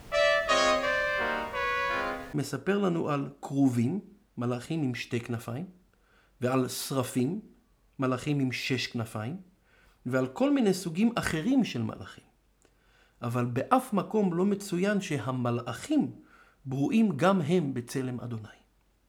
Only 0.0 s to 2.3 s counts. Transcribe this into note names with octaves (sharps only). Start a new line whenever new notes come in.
D5 E5
G#3 C4 F4 C#5 D#5
C5 D5
G3 A#3 D#4 F#4
B4 C#5
G#3 C4 F4